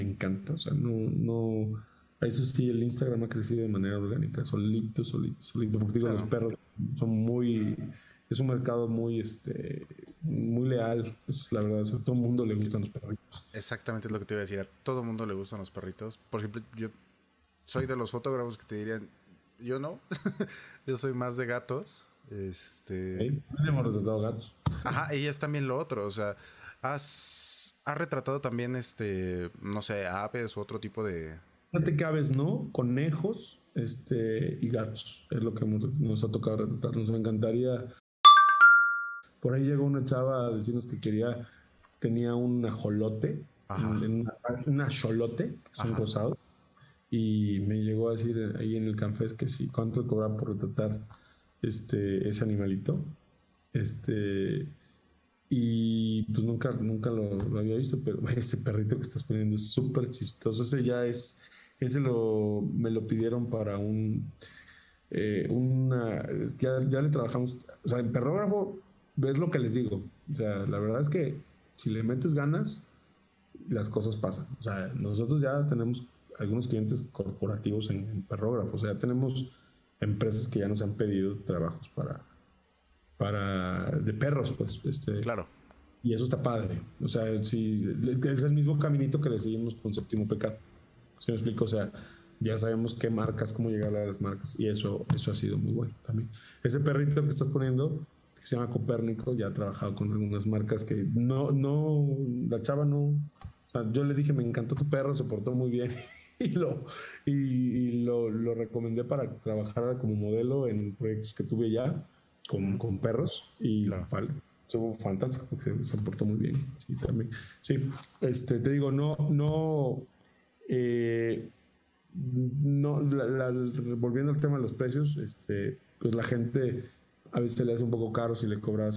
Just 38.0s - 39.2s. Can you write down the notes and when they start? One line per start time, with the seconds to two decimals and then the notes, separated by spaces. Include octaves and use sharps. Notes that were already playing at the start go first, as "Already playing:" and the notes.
38.25 D6
38.37 G6
38.49 G6
38.61 F6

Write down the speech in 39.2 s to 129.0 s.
Por ahí llegó una chava a decirnos que quería, tenía un ajolote, un una, que son rosados. Y me llegó a decir ahí en el Canfés que sí, cuánto cobra por retratar este, ese animalito. Este, y pues nunca, nunca lo, había visto, pero ese perrito que estás poniendo es súper chistoso. Ese ya es, ese lo, me lo pidieron para un, eh, una, ya, ya, le trabajamos, o sea, en perrógrafo, ves lo que les digo. O sea, la verdad es que si le metes ganas, las cosas pasan. O sea, nosotros ya tenemos algunos clientes corporativos en, en o sea, ya tenemos empresas que ya nos han pedido trabajos para, para de perros, pues. Este, claro. Y eso está padre. O sea, sí, es el mismo caminito que le seguimos con Séptimo Pecado. ¿Sí me explico? O sea, ya sabemos qué marcas, cómo llegar a las marcas. Y eso, eso ha sido muy bueno también. Ese perrito que estás poniendo, que se llama Copérnico, ya ha trabajado con algunas marcas que no, no, la chava no. yo le dije, me encantó tu perro, se portó muy bien. y lo, y, lo, lo recomendé para trabajar como modelo en proyectos que tuve ya con, con perros y la falta estuvo fantástico porque se portó muy bien. Sí, también. Sí, este, te digo, no, no, eh, no, volviendo al tema de los precios, este, pues la gente a veces le hace un poco caro si le cobras